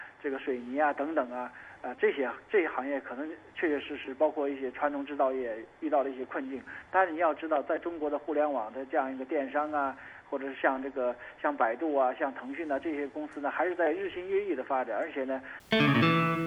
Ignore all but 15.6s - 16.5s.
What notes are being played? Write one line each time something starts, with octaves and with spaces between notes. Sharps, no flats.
A3
D3
C#3
A#2
E3